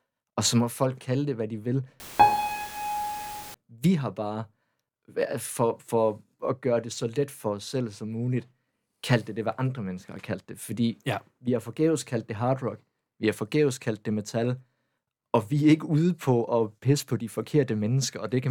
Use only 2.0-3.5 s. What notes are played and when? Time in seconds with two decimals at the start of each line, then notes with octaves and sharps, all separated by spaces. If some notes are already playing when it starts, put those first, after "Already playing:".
2.19 G#5